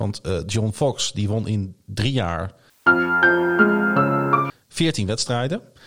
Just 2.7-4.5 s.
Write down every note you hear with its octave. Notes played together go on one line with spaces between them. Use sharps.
F2 F6
F3 G6
G#3 F6
C#3 E6
D6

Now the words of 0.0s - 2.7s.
Want eh, John Fox die won in drie jaar